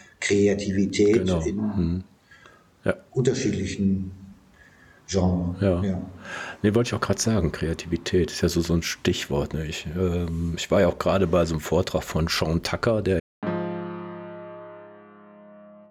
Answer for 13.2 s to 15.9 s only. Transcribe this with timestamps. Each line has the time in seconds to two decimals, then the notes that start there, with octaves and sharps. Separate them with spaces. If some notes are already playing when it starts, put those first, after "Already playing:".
13.43 G#2 F3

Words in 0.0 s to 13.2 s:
Kreativität genau. in mhm. ja. unterschiedlichen Genres. Ja. ja. Nee, wollte ich auch gerade sagen, Kreativität ist ja so, so ein Stichwort. Ne? Ich, ähm, ich war ja auch gerade bei so einem Vortrag von Sean Tucker, der